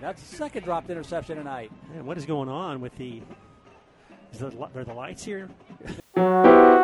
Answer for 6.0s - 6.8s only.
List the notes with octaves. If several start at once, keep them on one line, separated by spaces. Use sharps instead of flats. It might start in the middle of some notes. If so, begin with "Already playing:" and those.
F#3 F#4
B3 E4 G4 C5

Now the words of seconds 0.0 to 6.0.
That's the second dropped interception tonight. Man, what is going on with the? Is the, are the lights here